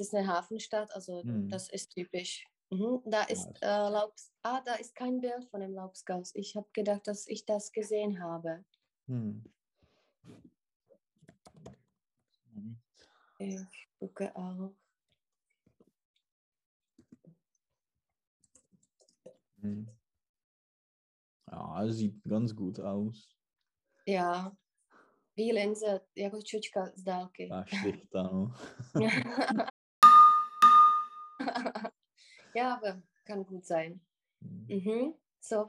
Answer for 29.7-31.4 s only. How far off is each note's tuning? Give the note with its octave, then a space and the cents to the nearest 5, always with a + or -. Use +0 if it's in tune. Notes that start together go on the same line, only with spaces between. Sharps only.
D#6 -35
D#6 -35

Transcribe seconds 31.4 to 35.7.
ja, aber kann gut sein. Hm. Mhm. So,